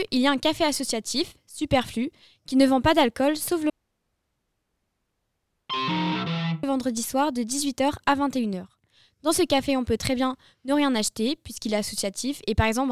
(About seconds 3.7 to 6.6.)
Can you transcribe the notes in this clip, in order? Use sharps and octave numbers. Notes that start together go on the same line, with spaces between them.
G4 C6
F3 D#4
B1
E3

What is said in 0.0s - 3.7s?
il y a un café associatif, Superflu, qui ne vend pas d'alcool sauf le